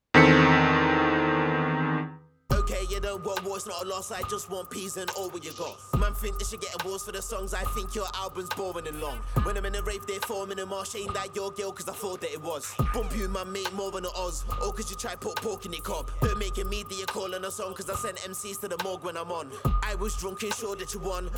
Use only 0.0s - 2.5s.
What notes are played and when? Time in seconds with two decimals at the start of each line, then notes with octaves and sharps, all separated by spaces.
0.14 E2 D#3 C4 A4 B6 C#7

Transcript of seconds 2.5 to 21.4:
Okay, you don't want war, it's not a loss. I just want peas and all what you got. Man, think they should get awards for the songs. I think your album's boring and long. When I'm in a rave, they're forming a marsh. Ain't that your girl, cause I thought that it was. Bump you, man, mate, more than an Oz. Oh, cause you try put pork in your cob. Don't make a media call on a song, cause I send MCs to the morgue when I'm on. I was drunk and sure that you won.